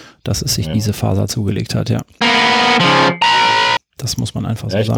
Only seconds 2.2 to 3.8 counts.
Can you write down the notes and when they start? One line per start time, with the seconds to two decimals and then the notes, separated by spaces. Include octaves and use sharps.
2.22 A#3 B3
2.80 C#3 F3
3.22 B4 A#5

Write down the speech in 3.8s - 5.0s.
Das muss man einfach so ja, ich sagen.